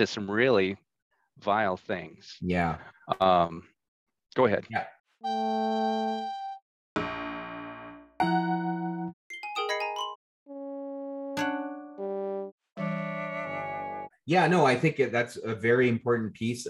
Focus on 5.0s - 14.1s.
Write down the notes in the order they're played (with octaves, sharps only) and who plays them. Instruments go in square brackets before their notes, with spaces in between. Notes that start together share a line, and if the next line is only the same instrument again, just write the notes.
[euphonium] A3 [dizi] G5
[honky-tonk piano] A#1
[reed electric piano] F3 E4 A#5 [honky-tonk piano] F#5
[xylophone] C7 G7
G#5
G#4 A#4 G5 D#6 E7
D#5 B5 G#6 A#6 C7 C#7
G#5 A#5
B5 C6 F#7
[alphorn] C#4
[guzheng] D4 C#5 F#5
[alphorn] G3
[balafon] E3 G3 [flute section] D4 C#5 E5
[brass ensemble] G1 G#5